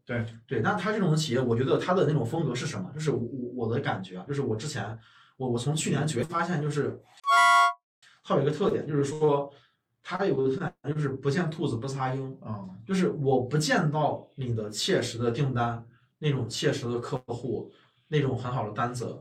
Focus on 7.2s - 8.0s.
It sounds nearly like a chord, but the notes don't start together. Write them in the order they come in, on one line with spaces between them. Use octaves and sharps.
C#6 F5 B5